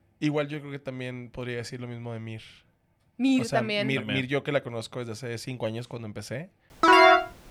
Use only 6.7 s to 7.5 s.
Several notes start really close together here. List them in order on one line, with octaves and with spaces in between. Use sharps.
E4 F#4 F5